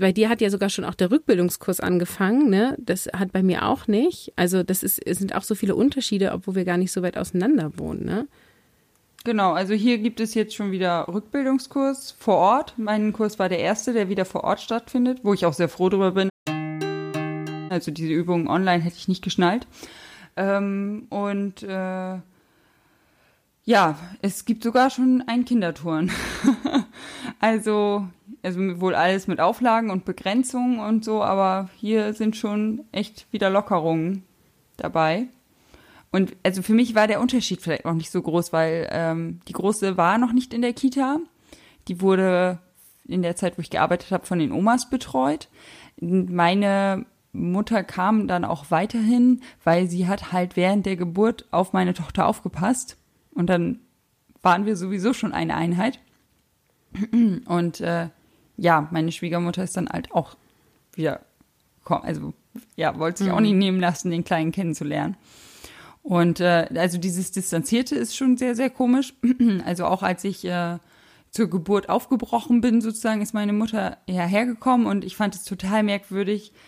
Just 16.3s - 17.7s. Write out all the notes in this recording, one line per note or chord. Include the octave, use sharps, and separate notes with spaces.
D#3
G4
D#3
G4